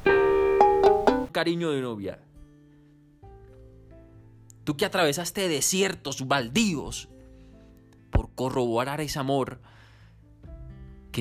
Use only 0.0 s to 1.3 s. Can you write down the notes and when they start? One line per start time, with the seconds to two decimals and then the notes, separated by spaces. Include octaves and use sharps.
0.06 G4 A#4
0.61 G#5
0.83 G#3 G4
1.07 C4 D4 B4